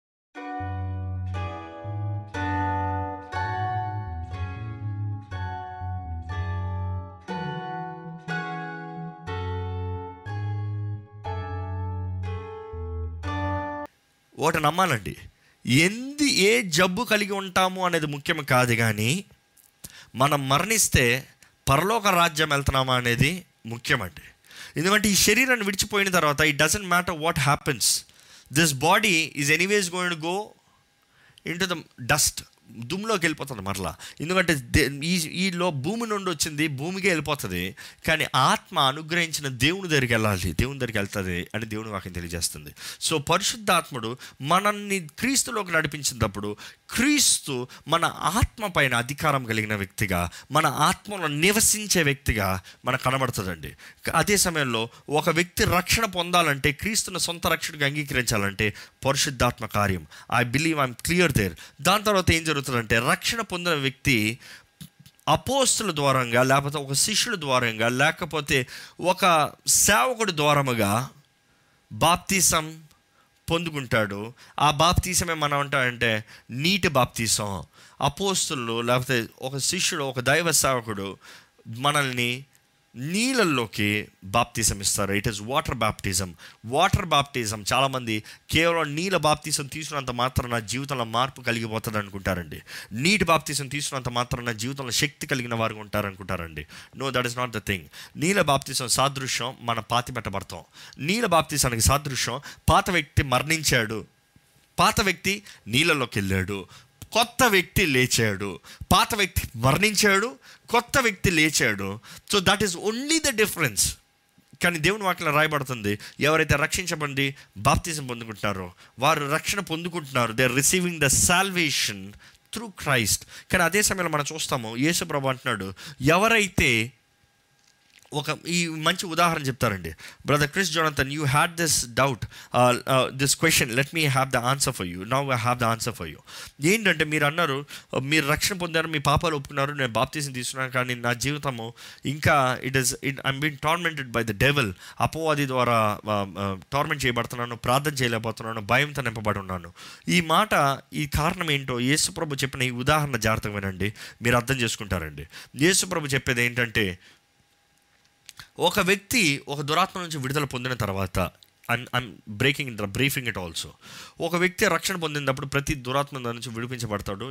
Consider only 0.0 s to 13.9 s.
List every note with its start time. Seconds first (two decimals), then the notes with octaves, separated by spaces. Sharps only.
0.35 D4 F#4 B4 F#5
0.60 F#2
1.34 B3 E4 G#4 D5
1.84 G#2
2.34 F#2 B3 D4 F#4 B4
3.32 F#2 F#4 C#5 F#5 A5
3.45 G#2
3.57 G#2
3.70 A2
3.82 G#2
4.07 E2
4.31 F#2 C#4 G#4 C#5
4.56 A2
4.81 G#2
5.31 F#2 F#4 C#5 F#5 A5
5.80 F#2
6.05 E2
6.29 F#2 E4 G#4 D5 A5
7.28 F#3 F#4 B4 F#5 A5
7.37 E3
7.45 D3
7.52 E3
8.27 E3 C#4 G#4 C#5 F#5
9.27 F#2 C#4 F#4 A4
10.26 G#2 G#4 C#5 G#5
11.24 F#2 D4 A4 E5 G#5
11.50 F#2
12.23 A3 D4 G#4
12.73 E2
13.23 F#2 B3 D4 A4 D5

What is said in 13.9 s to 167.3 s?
ఒకటి నమ్మాలండి. ఎంది ఏ జబ్బు కలిగి ఉంటాము అనేది ముఖ్యం కాదు కానీ మనం మరణిస్తే పరలోక రాజ్యం వెళ్తున్నామా అనేది ముఖ్యమండి. ఎందుకంటే ఈ శరీరాన్ని విడిచిపోయిన తర్వాత it doesn't matter what happens this body is anyways going to go into the dust దుమ్లోకి వెళ్ళిపోతుంది మరలా. ఎందుకంటే దే- ఈ ఈలో భూమి నుండి వచ్చింది భూమికే వెళ్ళిపోతుంది. కానీ ఆత్మ అనుగ్రహించిన దేవుని దగ్గరికి వెళ్ళాలి. దేవుని దగ్గరికి వెళ్తుంది అని దేవుని వాక్యం తెలియజేస్తుంది. సో పరిశుద్ధాత్ముడు మనల్ని క్రీస్తులోకి నడిపించినప్పుడు క్రీస్తు మన ఆత్మ పైన అధికారం కలిగిన వ్యక్తిగా మన ఆత్మలో నివసించే వ్యక్తిగా మనకు కనబడుతుందండి. అదే సమయంలో ఒక వ్యక్తి రక్షణ పొందాలంటే క్రీస్తుని సొంత రక్షణగా అంగీకరించాలంటే పరిశుద్ధాత్మ కార్యం. I believe I'm clear there దాని తర్వాత ఏం జరుగుతుందంటే రక్షణ పొందిన వ్యక్తి అపోస్తుల ద్వారంగా లేకపోతే ఒక శిష్యుల ద్వారంగా లేకపోతే ఒక సేవకుడి ద్వారముగా బాప్తీసం పొందుకుంటాడు. ఆ బాప్తీసమే మనం అంటామంటే నీటి బాప్తీసం. అపోస్తులు లేకపోతే ఒక శిష్యుడు ఒక దైవ సేవకుడు మనల్ని నీళ్ళల్లోకి బాప్తిజం ఇస్తారు. It is water baptism water baptism చాలామంది కేవలం నీళ్ళ బాప్తిజం తీసుకున్నంత మాత్రం నా జీవితంలో మార్పు కలిగిపోతుంది అనుకుంటారండి. నీటి బాప్తిజం తీసుకున్నంత మాత్రం నా జీవితంలో శక్తి కలిగిన వారు ఉంటారనుకుంటారండి. No that is not the thing నీళ్ళ బాప్తిజం సాదృశ్యం మన పాతి పెట్టబడతాం. నీళ్ళ బాప్తిజానికి సాదృశ్యం పాత వ్యక్తి మరణించాడు. పాత వ్యక్తి నీళ్ళలోకి వెళ్ళాడు. కొత్త వ్యక్తి లేచాడు. పాత వ్యక్తి మరణించాడు. కొత్త వ్యక్తి లేచాడు. So that is only the difference కానీ దేవుని వాటిలో రాయబడుతుంది ఎవరైతే రక్షించబడి బాప్తిజం పొందుకుంటున్నారో వారు రక్షణ పొందుకుంటున్నారు. They are receiving the salvation through Christ కానీ అదే సమయంలో మనం చూస్తాము యేసు ప్రభు అంటున్నాడు ఎవరైతే ఒక ఈ మంచి ఉదాహరణ చెప్తారండి. Brother Chris Jonathan you had this doubt this question let me have the answer for you now I have the answer for you ఏంటంటే మీరు అన్నారు uh, మీరు రక్షణ పొందారు మీ పాపాలు ఒప్పుకున్నారు నేను బాప్తీసం తీసుకున్నాను కానీ నా జీవితము ఇంకా it is it I'm been tormented by the devil అపోవాది ద్వారా uh, uh, టార్మెంట్ చేయబడుతున్నాను ప్రార్థన చేయలేకపోతున్నాను భయంతో నింపబడి ఉన్నాను. ఈ మాట ఈ కారణం ఏంటో యేసుప్రభు చెప్పిన ఈ ఉదాహరణ జాగ్రత్తగా వినండి మీరు అర్థం చేసుకుంటారండి. యేసుప్రభు చెప్పేది ఏంటంటే ఒక వ్యక్తి ఒక దురాత్మ నుంచి విడుదల పొందిన తర్వాత I'm breaking it briefing it also ఒక వ్యక్తి రక్షణ పొందినప్పుడు ప్రతి దురాత్మ దాని నుంచి విడిపించబడతాడు.